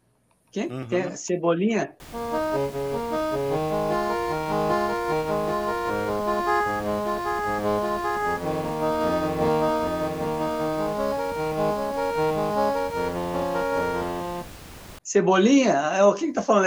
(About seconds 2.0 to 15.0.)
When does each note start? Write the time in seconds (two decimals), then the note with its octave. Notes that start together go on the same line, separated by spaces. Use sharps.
2.13 A#3
2.32 D#4
2.53 C#3
2.73 C#3
2.92 A#3
3.11 D#4
3.32 C#3
3.50 D#3
3.70 G#3
3.90 F4
4.09 A#4
4.29 D#3
4.49 G#3
4.69 F4
4.88 A#4
5.09 D#3
5.28 G#3
5.47 F4
5.67 A#4
5.86 G#2
6.06 G#3
6.27 F4
6.46 G#4
6.65 G#2
6.85 G#3
7.05 F4
7.25 G#4
7.45 G#2
7.63 G#3
7.83 F4
8.04 G#4
8.23 F2
8.43 D#3
8.63 A#3
8.81 D#4
9.01 F2
9.21 D#3
9.40 A#3
9.61 D#4
9.80 F2
10.00 D#3
10.20 A#3
10.40 D#4
10.59 D#3
10.78 G#3
10.98 C#4
11.18 A#4
11.37 D#3
11.57 G#3
11.77 C#4
11.97 A#4
12.17 D#3
12.36 G#3
12.56 C#4
12.75 A#4
12.95 F2
13.14 F3
13.33 C#4
13.54 A#4
13.73 F2
13.94 F3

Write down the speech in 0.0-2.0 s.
Quem? Uhum. Quem? Cebolinha?